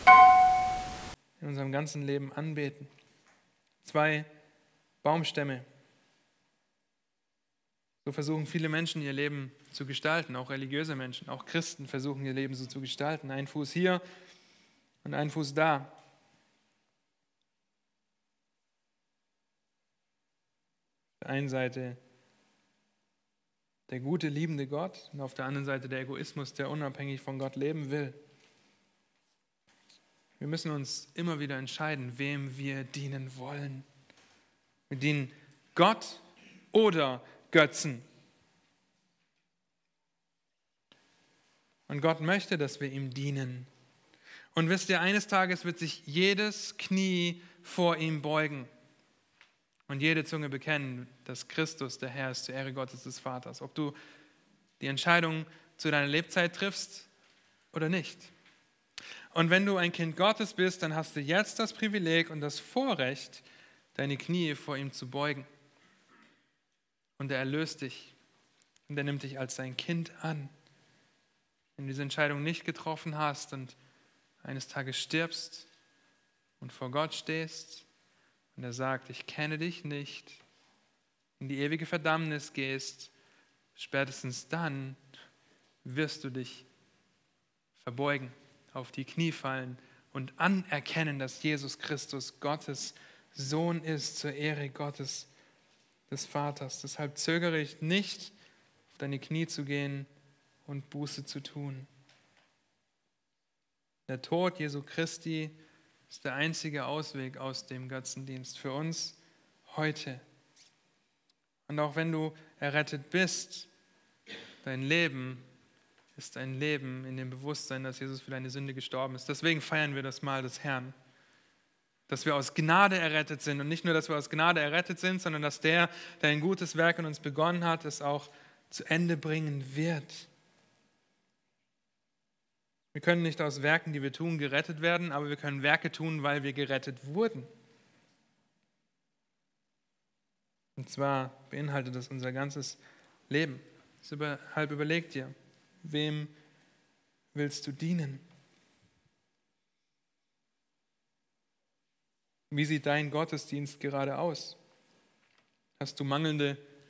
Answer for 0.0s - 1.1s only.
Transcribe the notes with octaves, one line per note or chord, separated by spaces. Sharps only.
F#5 C6 F#6 C#7